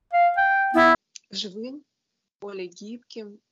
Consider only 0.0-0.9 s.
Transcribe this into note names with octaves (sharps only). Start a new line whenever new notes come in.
F5
G5
B3 E4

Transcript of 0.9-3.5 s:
живым, более гибким,